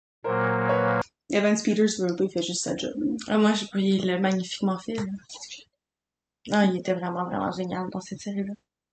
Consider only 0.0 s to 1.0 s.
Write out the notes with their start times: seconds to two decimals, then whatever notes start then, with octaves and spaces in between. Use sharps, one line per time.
0.24 A#2 F#3 A#3 A#4 C5
0.69 B4 C#5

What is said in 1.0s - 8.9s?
Evans Peters veut pas, il fait juste sa job. Ah, moi, je, il l'a magnifiquement fait, là. Ah, il était vraiment, vraiment génial dans cette série-là.